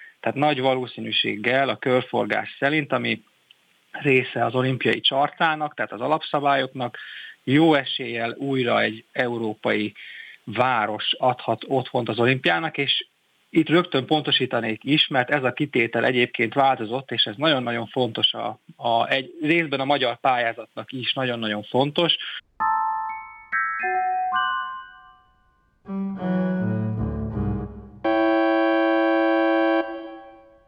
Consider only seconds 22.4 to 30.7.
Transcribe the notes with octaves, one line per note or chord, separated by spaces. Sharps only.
A5 A#5 C6 D#6 E6 A6
C#7
E6 G6 G#6 A#6 B6 C#7
F#4 F#5 G6 A6 C7 D#7
F#5
C6 D6 F#6 G6 F#7
G3
E3 F#3
A2
A1 D2
C2 G#2
E4 C#5 G5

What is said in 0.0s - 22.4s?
tehát nagy valószínűséggel a körforgás szerint, ami része az olimpiai csartának, tehát az alapszabályoknak, jó eséllyel újra egy európai város adhat otthont az olimpiának, és itt rögtön pontosítanék is, mert ez a kitétel egyébként változott, és ez nagyon-nagyon fontos, a, a, egy részben a magyar pályázatnak is nagyon-nagyon fontos,